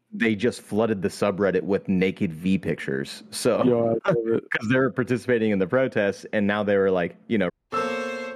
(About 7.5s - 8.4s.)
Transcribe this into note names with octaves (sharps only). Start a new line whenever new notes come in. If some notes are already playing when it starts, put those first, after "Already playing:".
B2 A#3 A4 C5 C#5 E6